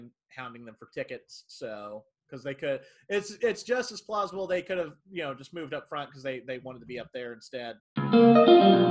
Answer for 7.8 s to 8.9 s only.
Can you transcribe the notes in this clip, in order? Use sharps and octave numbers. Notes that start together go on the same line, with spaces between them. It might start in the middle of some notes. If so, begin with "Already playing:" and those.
C#2
A#3
D#5
F4
G3
B1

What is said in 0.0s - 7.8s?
and hounding them for tickets so because they could it's it's just as plausible they could have you know just moved up front because they they wanted to be up there instead